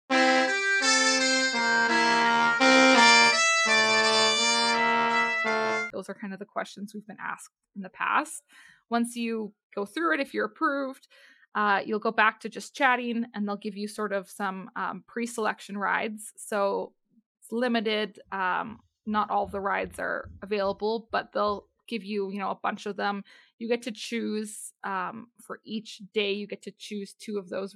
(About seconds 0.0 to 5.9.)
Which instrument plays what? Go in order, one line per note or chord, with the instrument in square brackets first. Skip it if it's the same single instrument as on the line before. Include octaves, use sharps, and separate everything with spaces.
[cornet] C4 [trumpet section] E4
[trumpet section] G4
[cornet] C4 [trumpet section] A4
[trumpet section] C5
[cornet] A#3 [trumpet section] C5
[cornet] A#3 [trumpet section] E4
[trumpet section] A#4
[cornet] C4 [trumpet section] A#4
[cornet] A#3 [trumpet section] D5
[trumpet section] E5
[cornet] A3 [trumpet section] D5
[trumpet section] D5
[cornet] A#3
[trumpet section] E5
E5
[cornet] A3 [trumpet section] F5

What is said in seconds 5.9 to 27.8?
Those are kind of the questions we've been asked in the past once you go through it, if you're approved, uh, you'll go back to just chatting and they'll give you sort of some um, pre selection rides. So it's limited. Um, not all the rides are available, but they'll give you, you know, a bunch of them. You get to choose um, for each day, you get to choose two of those